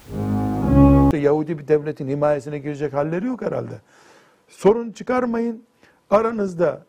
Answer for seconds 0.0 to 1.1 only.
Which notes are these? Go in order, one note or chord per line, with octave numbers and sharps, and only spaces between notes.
G#1 G#2
C#2 C#3 C#4